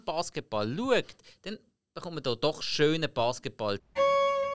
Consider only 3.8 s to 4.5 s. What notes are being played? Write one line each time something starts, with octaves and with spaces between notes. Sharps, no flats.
C#5